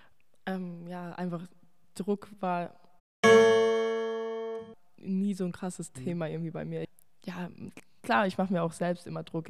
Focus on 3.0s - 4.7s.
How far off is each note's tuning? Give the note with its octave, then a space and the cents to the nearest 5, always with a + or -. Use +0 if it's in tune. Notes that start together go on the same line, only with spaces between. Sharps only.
A3 +40 C#5 +0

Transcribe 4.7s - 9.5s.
nie so ein krasses mhm. Thema irgendwie bei mir. Ja, klar, ich mache mir auch selbst immer Druck.